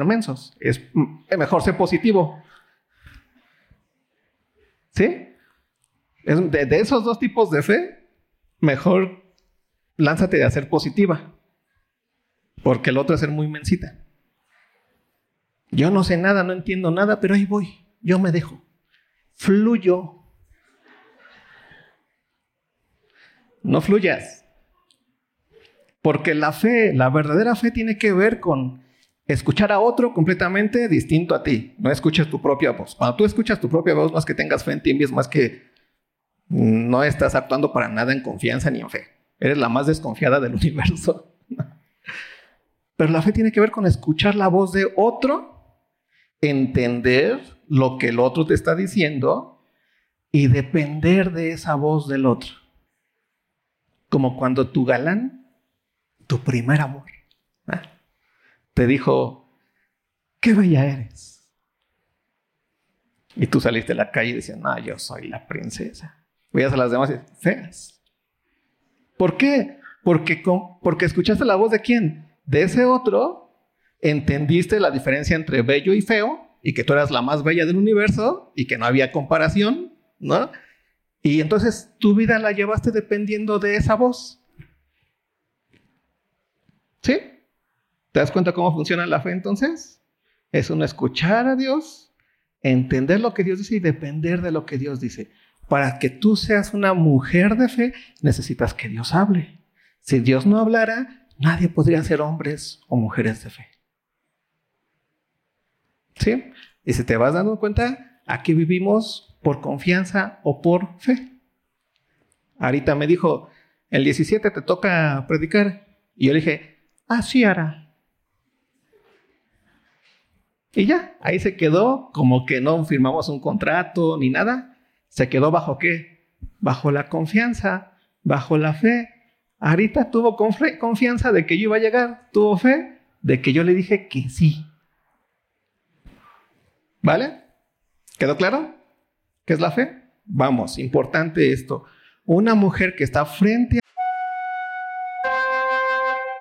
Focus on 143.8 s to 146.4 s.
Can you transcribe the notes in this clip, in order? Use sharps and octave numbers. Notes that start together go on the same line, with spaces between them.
F#5
C5 G5